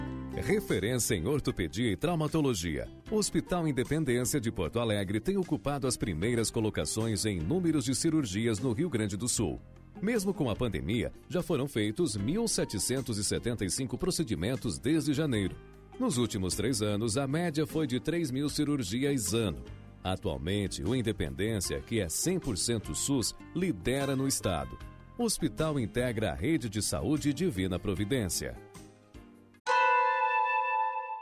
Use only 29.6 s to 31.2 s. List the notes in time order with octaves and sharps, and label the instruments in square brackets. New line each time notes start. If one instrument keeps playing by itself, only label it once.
[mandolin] B4 C5 B5 [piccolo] A5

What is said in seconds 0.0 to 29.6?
Referência em ortopedia e traumatologia. O Hospital Independência de Porto Alegre tem ocupado as primeiras colocações em números de cirurgias no Rio Grande do Sul. Mesmo com a pandemia, já foram feitos 1.775 procedimentos desde janeiro. Nos últimos três anos, a média foi de 3 mil cirurgias ano. Atualmente, o Independência, que é 100% SUS, lidera no estado. O hospital integra a rede de saúde Divina Providência